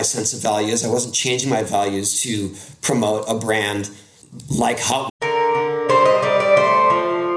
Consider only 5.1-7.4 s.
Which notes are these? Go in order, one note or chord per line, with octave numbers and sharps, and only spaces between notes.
D3 A#4
D3
G3 C5
D#5
G3 D5
D5
A3 C5
F3